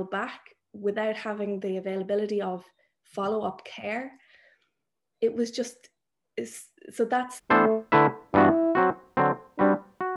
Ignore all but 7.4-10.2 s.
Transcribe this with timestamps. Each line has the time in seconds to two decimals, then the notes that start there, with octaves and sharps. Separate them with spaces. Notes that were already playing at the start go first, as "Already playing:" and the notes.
7.50 E3 A3 B3 D4 A4 C5
7.92 D3 A3 E4 B4 E5
8.34 G2 E3 B3 D4 E4 F#4
8.75 F#3 C4 F#4
9.17 D3 F#3 C4
9.59 G3 C4 D4 F#4 B4
10.01 F#4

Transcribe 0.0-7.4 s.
back without having the availability of follow up care. It was just so that's